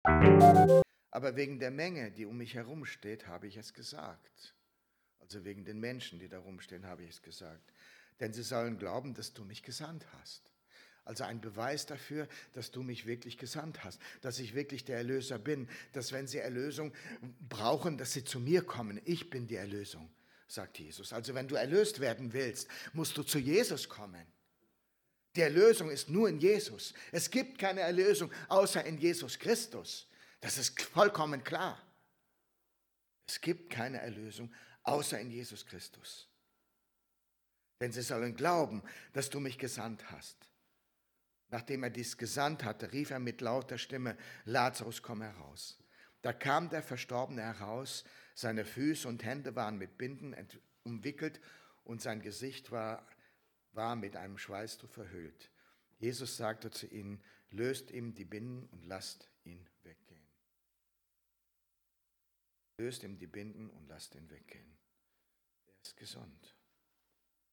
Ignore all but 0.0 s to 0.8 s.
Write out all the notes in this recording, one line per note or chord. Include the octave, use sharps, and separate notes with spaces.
D#2 E5 F#5
G2 D3 E3 F#3 G4
F5
F#5
C5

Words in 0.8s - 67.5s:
Aber wegen der Menge, die um mich herum steht, habe ich es gesagt. Also wegen den Menschen, die da rumstehen, habe ich es gesagt. Denn sie sollen glauben, dass du mich gesandt hast. Also ein Beweis dafür, dass du mich wirklich gesandt hast, dass ich wirklich der Erlöser bin, dass wenn sie Erlösung brauchen, dass sie zu mir kommen. Ich bin die Erlösung, sagt Jesus. Also wenn du erlöst werden willst, musst du zu Jesus kommen. Die Erlösung ist nur in Jesus. Es gibt keine Erlösung außer in Jesus Christus. Das ist vollkommen klar. Es gibt keine Erlösung außer in Jesus Christus. Denn sie sollen glauben, dass du mich gesandt hast. Nachdem er dies gesandt hatte, rief er mit lauter Stimme, Lazarus, komm heraus. Da kam der Verstorbene heraus, seine Füße und Hände waren mit Binden umwickelt und sein Gesicht war, war mit einem Schweißtuch verhüllt. Jesus sagte zu ihnen, löst ihm die Binden und lasst ihn weggehen. Löst ihm die Binden und lasst ihn weggehen. Er ist gesund.